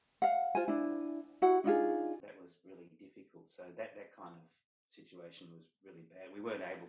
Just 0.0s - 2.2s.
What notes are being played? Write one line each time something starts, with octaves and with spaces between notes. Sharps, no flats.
F5 F#5
F4 C5 G#5
D4 E4
E4 F#4 F#5
D4 D#4 F4 G#4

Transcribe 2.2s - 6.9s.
that was really difficult. So that that kind of situation was really bad. We weren't able